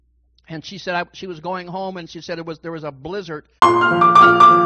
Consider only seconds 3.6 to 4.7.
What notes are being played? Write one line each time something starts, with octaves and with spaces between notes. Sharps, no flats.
A#2 C6
F6
F3
D6
D6
A#2 F6
D6
F3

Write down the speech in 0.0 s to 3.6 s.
And she said I, she was going home and she said it was there was a blizzard